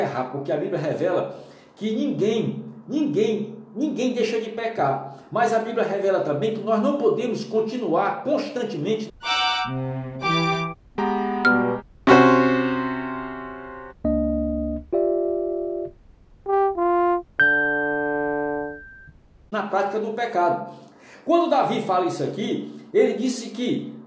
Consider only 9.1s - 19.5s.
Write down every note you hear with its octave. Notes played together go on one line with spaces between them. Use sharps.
F#5 A#5 D6 E6 F#6 G6
C3
E3 G4 D6
G#3 B3 G4 A#5
B2 G3 F6
C3 C#4 F#4 C5
C#2 A#3 D4 D#5
F4 G4 D5 E5
G4
F4
D3 G6